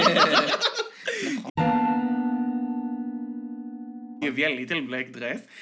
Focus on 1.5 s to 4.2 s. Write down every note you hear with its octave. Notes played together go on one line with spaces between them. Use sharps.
A#3 B3 D4 F5 A5 A#5